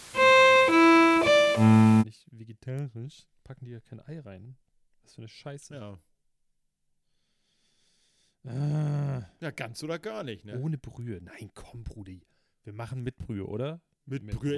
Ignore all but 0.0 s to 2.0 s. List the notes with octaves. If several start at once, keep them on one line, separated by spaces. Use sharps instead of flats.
C5
E4
D5
A2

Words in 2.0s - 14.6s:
nicht vegetarisch. Packen die ja kein Ei rein. Was für eine Scheiße. Ja. Ah, ja, ganz oder gar nicht, ne? Ohne Brühe. Nein, komm, Brudi. Wir machen mit Brühe, oder? Mit, mit Brühe.